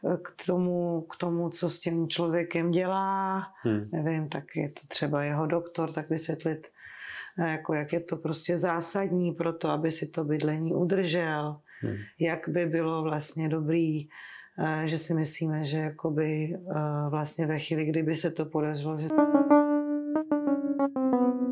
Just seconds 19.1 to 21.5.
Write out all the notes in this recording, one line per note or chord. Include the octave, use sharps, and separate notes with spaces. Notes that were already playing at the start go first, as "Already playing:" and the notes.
Already playing: D#4
D4
C#4
D4
D#4
D4
C#4
C#4
C4
B3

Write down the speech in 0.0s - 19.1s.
k tomu, k tomu, co s tím člověkem dělá. Hmm. Nevím, tak je to třeba jeho doktor, tak vysvětlit, jako jak je to prostě zásadní pro to, aby si to bydlení udržel, hmm. jak by bylo vlastně dobrý, eh, že si myslíme, že jakoby eh, vlastně ve chvíli, kdyby se to podařilo, že